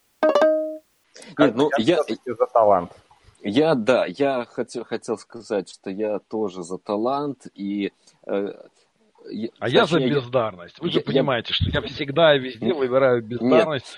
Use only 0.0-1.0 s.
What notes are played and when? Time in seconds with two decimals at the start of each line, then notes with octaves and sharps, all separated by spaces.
0.23 D#4
0.29 C#5
0.35 D5
0.41 D#4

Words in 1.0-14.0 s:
Нет, ну я... я... за талант. Я, да, я хотел, хотел сказать, что я тоже за талант, и э, а я за бездарность. Вы же я, понимаете, я... что я всегда и везде выбираю бездарность.